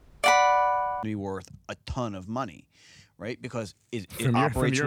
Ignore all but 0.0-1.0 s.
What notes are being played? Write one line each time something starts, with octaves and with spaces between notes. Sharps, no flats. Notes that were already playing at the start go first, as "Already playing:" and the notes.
D5 F#5 B5